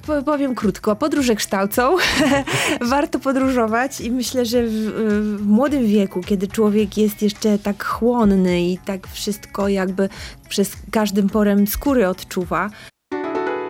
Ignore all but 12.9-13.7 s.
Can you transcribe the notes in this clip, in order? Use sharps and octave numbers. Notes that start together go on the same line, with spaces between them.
D4 F#4
E4 G#4
F#4 A4
G#4 B4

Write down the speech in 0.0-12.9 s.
po- powiem krótko. Podróże kształcą. Warto podróżować i myślę, że w, w młodym wieku, kiedy człowiek jest jeszcze tak chłonny i tak wszystko jakby przez każdym porem skóry odczuwa,